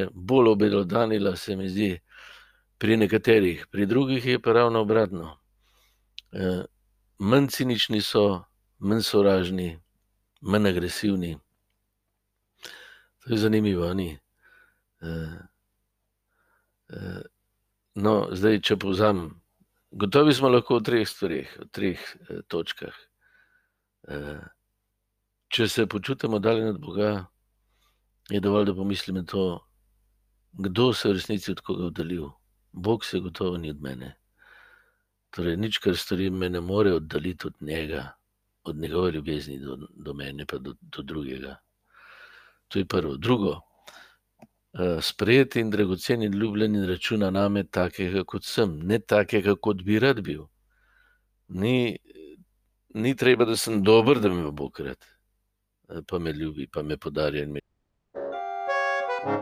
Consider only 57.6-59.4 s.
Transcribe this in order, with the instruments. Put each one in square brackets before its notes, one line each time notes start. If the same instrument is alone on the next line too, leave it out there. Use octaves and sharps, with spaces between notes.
[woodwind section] C#2 F#2
G4 F5
[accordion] C#5
B4
G#2 C#3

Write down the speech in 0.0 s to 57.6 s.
bolj obelodanila, se mi zdi, pri nekaterih, pri drugih je pa ravno obratno. E, manj cinični so, manj sovražni, manj agresivni. To je zanimivo, ni. E, e, no, zdaj, če povzamem, gotovi smo lahko v treh stvarih, v treh točkah. Če se počutimo daljni od Boga, je dovolj, da pomislimo to, kdo se je v resnici od koga oddaljil. Bog se gotovo ni od mene. Torej, nič, kar storim, me ne more oddaljiti od njega, od njegove ljubezni do, do mene, pa do, do drugega. To je prvo. Drugo, eh, sprejeti in dragoceni in ljubljeni računa name, takega kot sem, ne takega, kot bi rad bil. Ni, ni treba, da sem dober, da me bo krat, eh, pa me ljubi, pa me podarja in me